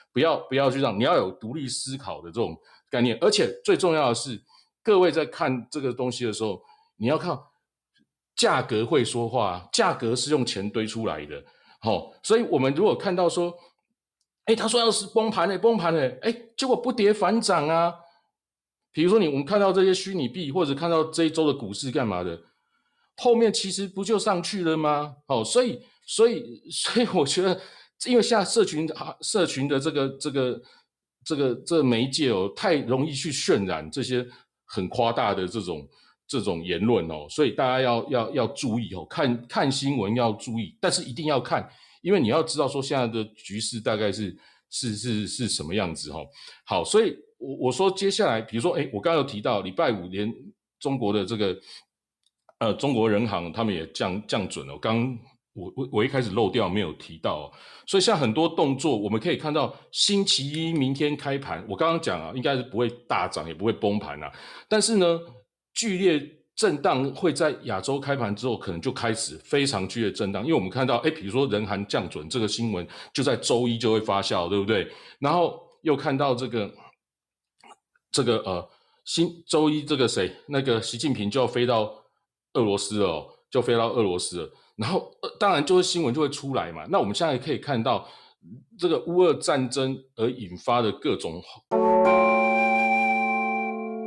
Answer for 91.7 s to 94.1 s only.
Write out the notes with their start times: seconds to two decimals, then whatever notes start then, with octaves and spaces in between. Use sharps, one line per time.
91.71 F#3 A3
92.05 F4 G5